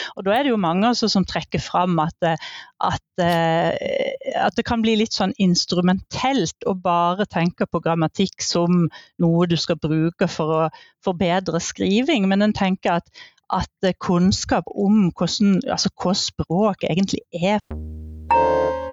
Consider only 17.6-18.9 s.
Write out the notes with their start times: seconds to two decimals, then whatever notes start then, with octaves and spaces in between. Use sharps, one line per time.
17.71 D#2
18.31 D3 D#3 F3 C#4 C5 A#5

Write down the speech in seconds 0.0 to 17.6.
Og da er det jo mange også som trekker fram at, at, eh, at, det kan bli litt sånn instrumentelt å bare tenke på grammatikk som noe du skal bruke for å forbedre skriving, men en tenker at at kunnskap om hvordan, altså hva språk egentlig er